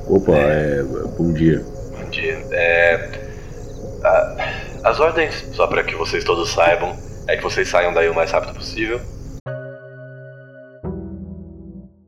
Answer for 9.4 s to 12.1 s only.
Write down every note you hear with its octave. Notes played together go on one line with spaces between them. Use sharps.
C3 C#5 D#5 F#6
B1 E2 E3 F#3 G3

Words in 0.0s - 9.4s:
Opa, é. Bom dia. Bom dia. É. a- as ordens, só para que vocês todos saibam, é que vocês saiam daí o mais rápido possível.